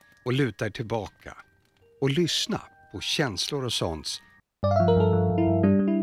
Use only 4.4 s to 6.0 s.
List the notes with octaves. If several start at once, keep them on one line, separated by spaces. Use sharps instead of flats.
G2 D5
F5
E5
F3
A#4
G2 A4
F3
G2
E4
G2
G3 D4
G3
E4